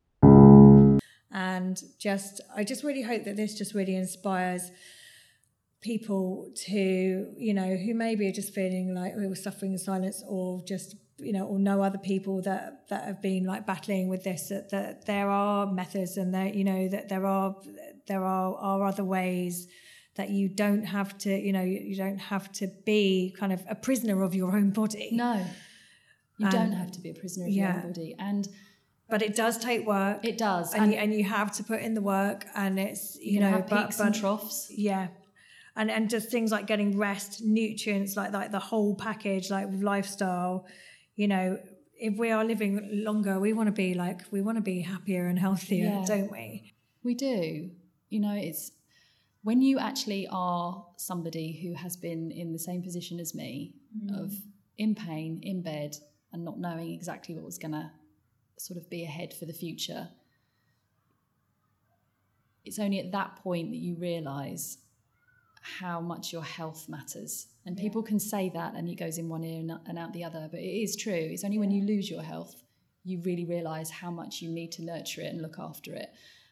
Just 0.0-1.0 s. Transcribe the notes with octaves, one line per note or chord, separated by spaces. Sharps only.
C#2